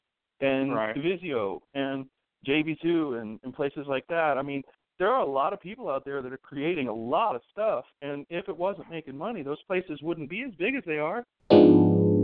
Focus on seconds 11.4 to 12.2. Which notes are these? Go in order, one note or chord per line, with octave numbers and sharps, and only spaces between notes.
G#2 F3 G#3 B3 D4